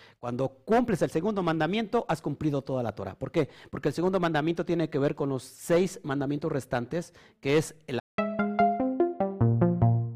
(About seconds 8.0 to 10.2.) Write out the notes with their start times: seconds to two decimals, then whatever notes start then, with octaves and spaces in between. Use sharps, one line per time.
8.18 G#3 E5
8.39 G#3 F5
8.59 G#3 F5
8.80 C4
9.00 F4
9.20 G3
9.41 A#2
9.61 F3
9.82 A#2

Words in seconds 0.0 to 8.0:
Cuando cumples el segundo mandamiento, has cumplido toda la Torah. ¿Por qué? Porque el segundo mandamiento tiene que ver con los seis mandamientos restantes, que es el